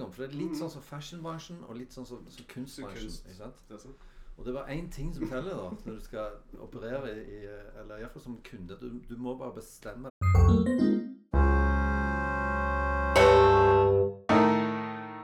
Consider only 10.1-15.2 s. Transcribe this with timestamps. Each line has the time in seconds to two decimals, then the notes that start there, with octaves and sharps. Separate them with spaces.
10.21 F#2 D#6 C7
10.34 C2 F2 A4 F#5 G5 C#6
10.48 F#3 A3 A#3
10.66 B3 C5 A#6
10.78 G#3 A#3 C4 D#4 F4
11.34 C#2 F#3 C#4 C5
13.16 G2 A3 C#5
14.29 A2 D#3 A3 D#4